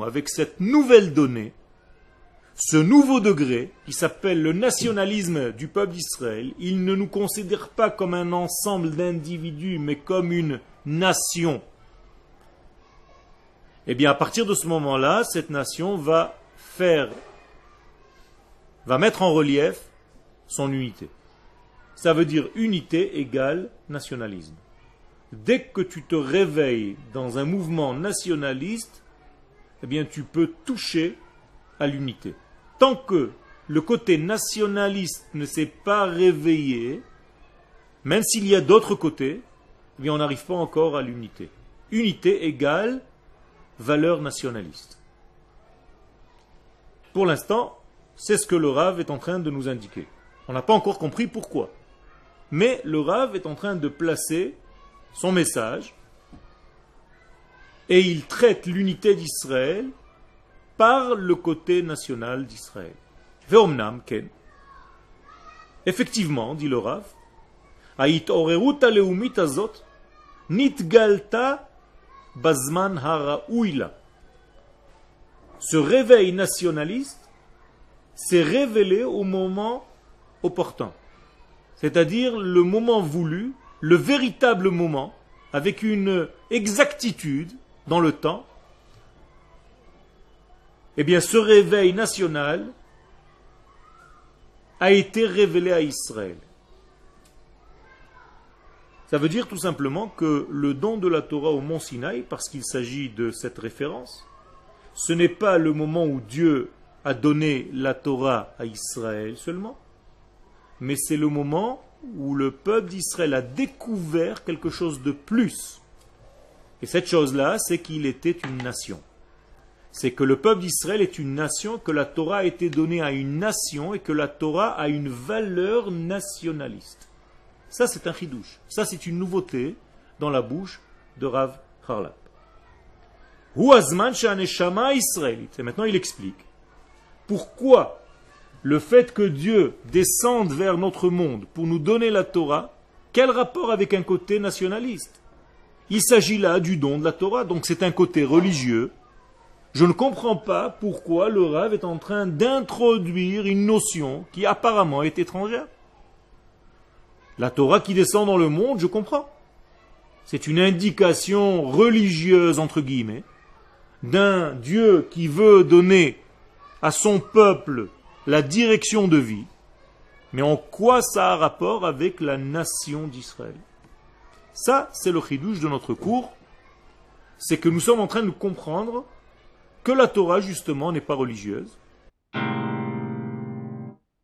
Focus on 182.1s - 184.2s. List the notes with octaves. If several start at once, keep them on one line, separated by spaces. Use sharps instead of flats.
A2 C3 D#3 G3 G#3 A#3